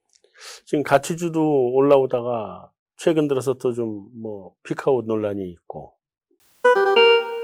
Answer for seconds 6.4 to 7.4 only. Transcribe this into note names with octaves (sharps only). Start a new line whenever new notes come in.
B4
G4
G4
A#4